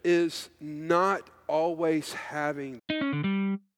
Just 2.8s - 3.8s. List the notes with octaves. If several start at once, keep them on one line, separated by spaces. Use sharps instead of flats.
D#4
C#4
D3
G3